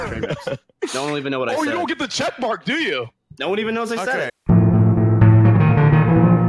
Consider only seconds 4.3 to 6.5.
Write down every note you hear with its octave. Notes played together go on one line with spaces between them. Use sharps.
A2 F3
A2
A2
A2
A#2 F#3
E3
D#3
A#2
D3
A#2 D#3
E3
A#2
F3